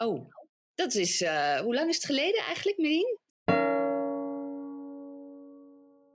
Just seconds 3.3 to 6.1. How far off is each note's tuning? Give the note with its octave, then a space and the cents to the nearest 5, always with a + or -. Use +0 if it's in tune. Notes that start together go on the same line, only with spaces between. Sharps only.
C#4 +25 A#4 +0 F5 -35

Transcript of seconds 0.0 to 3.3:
Oh, dat is... eh, hoe lang is het geleden eigenlijk, Merien?